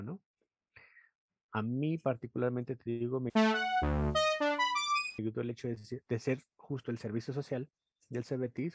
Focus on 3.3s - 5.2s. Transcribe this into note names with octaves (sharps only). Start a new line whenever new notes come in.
A3
F#5
D2
D#5
D4
B5
D6
D#7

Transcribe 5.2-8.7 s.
ayudó el hecho de, ser justo el servicio social del CBTIS.